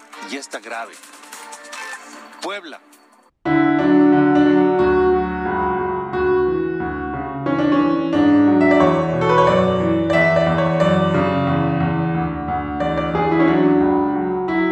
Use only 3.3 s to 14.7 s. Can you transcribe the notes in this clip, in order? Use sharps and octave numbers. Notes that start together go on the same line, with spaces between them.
D3 E4
F#3 D4
D3
D4
F#3
D2 F#4
F#3
C#2
C#2
D2 F#4
E3
D2
C#3
E3 C#4
D4
C#4
E3
G#2 D4
F#3
E5
D5
E2 C#5
B2
A4
B4
C#5
F#2 D5
E3
D5
E2 E5
D5
E2
C#5
F#2 D5
C#3
E2
E2
D2
D2
E2 D5
D5
E2 G#4
E4
C#4
F#3 D4
C#2
F#3
F#3 E4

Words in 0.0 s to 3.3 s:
y ya está grave. Puebla.